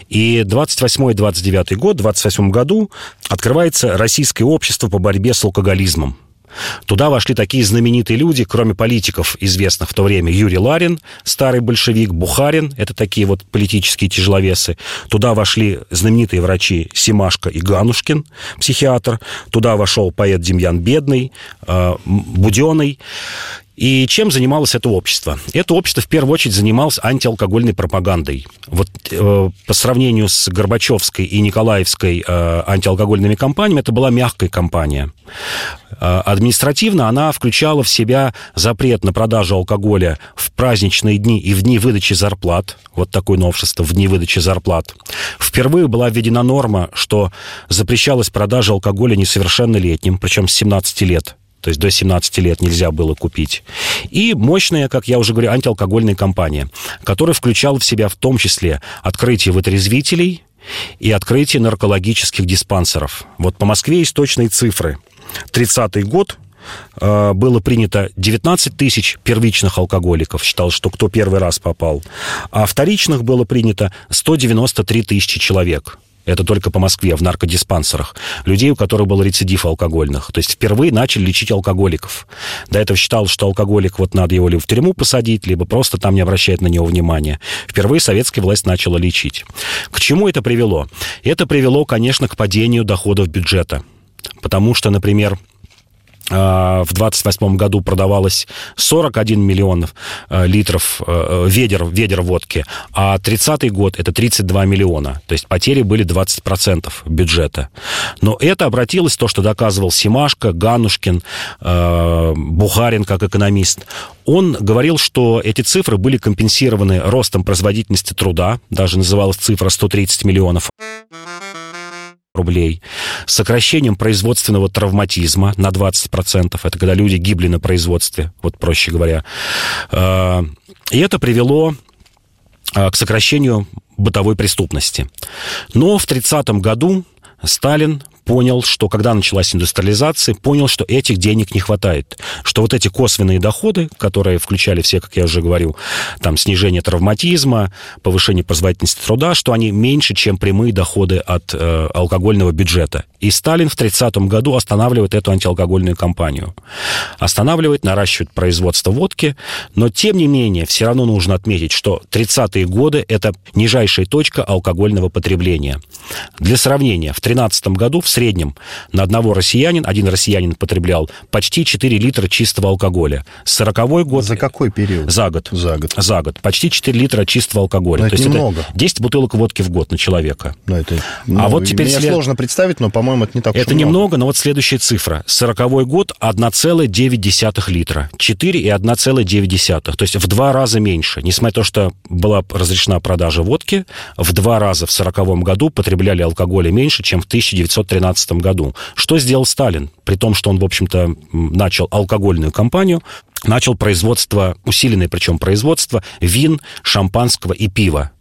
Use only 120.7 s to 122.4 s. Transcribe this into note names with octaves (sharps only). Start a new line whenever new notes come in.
A3
E3
F3
G3
E3
F3
F3